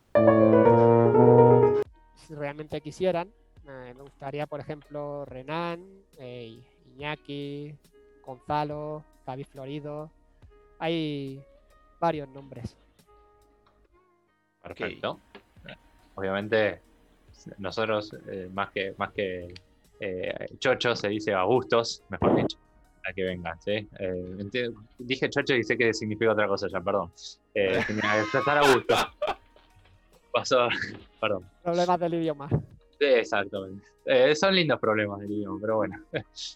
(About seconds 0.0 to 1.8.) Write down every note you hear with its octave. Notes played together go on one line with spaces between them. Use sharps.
A2 D5
C#5
C5
B4
A#2 A#4
G#4
B2 A4
A#4
A#4
G#4
G#4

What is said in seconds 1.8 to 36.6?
si realmente quisieran. me gustaría, por ejemplo, Renan, eh, Iñaki, Gonzalo, David Florido. Hay varios nombres. Perfecto. Obviamente, nosotros, eh, más que, más que eh, Chocho, se dice Augustos, mejor dicho que vengan, ¿sí? Eh, dije chocho y sé que significa otra cosa ya, perdón. Eh, tenía que estar a gusto. Pasó, perdón. Problemas del idioma. Sí, exactamente. Eh, son lindos problemas del idioma, pero bueno.